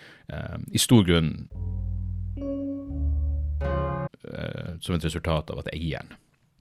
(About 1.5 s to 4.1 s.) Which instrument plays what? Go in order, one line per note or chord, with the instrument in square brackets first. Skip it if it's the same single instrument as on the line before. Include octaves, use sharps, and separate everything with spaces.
[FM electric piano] G#1 F#2
C#4 C#5
A1 D2
[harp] C#3 F3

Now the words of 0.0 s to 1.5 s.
Uh, I stor grunn